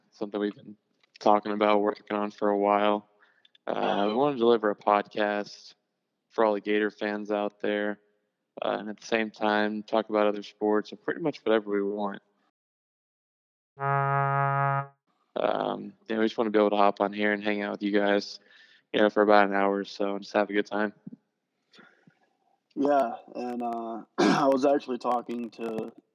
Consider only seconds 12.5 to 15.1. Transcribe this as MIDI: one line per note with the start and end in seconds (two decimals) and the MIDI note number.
13.79 14.79 49